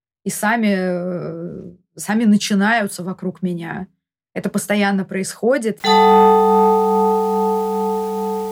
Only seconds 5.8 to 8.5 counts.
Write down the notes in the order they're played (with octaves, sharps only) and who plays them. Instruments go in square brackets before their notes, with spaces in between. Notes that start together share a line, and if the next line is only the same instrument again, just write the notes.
[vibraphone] G3 A4 F#5 A5 D#6